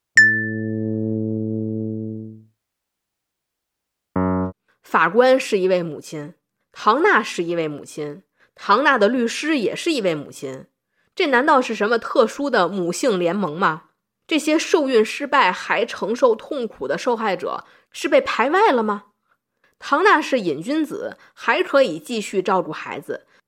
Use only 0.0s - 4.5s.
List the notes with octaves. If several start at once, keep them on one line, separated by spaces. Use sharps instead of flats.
A2 A6
F#2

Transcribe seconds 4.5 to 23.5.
法官是一位母亲，唐娜是一位母亲，唐娜的律师也是一位母亲。这难道是什么特殊的母性联盟吗？这些受孕失败还承受痛苦的受害者是被排外了吗？唐娜是瘾君子，还可以继续照顾孩子。